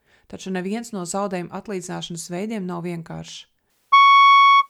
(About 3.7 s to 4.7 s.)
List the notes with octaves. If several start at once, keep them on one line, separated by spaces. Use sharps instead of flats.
C#6